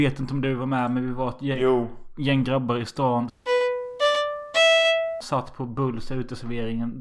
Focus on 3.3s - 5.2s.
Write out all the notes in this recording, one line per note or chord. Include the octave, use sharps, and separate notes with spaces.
B4
D5
E5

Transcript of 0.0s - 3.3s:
vet inte om du var med men vi var ett gäng, Jo, gäng grabbar i stan.